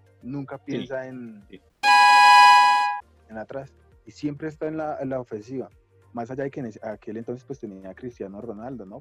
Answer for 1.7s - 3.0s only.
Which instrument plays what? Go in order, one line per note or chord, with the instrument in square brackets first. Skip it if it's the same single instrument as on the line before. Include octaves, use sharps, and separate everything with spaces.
[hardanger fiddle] G#5 B5